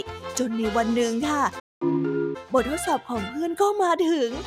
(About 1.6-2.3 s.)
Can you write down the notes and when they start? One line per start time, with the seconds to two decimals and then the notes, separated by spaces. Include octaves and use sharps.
1.81 D#3 C#4 F4
2.05 G#4